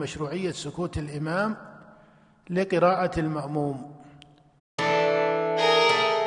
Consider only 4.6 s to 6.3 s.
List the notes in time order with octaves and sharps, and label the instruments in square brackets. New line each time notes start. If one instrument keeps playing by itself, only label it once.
[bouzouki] E3 A3 D4
[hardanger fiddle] G#4 A#4
[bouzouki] A3